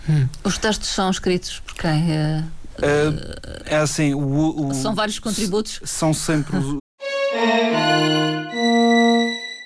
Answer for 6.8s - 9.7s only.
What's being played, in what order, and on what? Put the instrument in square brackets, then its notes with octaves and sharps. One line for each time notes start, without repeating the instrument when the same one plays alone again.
[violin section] C#5
A3 A#3 A#6
[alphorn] D#3 [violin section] F4 F#6
[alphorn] A#3 [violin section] B6